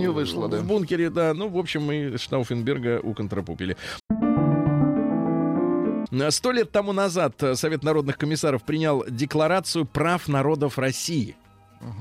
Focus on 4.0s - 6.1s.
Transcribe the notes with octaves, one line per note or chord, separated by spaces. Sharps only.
A3
A#3 D4
D3 E3
D4
D3 D4
C4 D4
A3
E3
E3
D4
F3
D4
A3